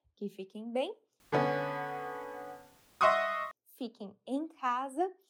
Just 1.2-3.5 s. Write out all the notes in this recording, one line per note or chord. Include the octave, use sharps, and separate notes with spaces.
D3 B3 C#4
D#5 E5 F#5 C6 C#6 D#6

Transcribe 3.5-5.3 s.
fiquem em casa